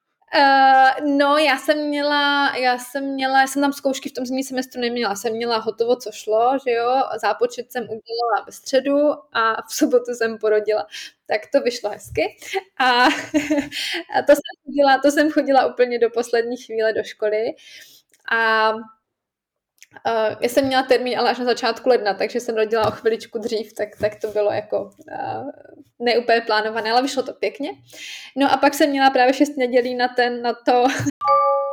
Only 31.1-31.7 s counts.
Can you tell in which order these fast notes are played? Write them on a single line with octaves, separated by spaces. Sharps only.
D6 G#5 C#5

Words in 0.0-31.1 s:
Uh, no, já jsem měla, já jsem měla, já jsem tam zkoušky v tom zimním semestru neměla, jsem měla hotovo, co šlo, že jo, zápočet jsem udělala ve středu a v sobotu jsem porodila. Tak to vyšlo hezky. A, a to, jsem chodila, to jsem chodila úplně do poslední chvíle do školy. A Uh, já jsem měla termín, ale až na začátku ledna, takže jsem rodila o chviličku dřív, tak, tak to bylo jako uh, neúplně plánované, ale vyšlo to pěkně. No a pak jsem měla právě šest nedělí na, ten, na to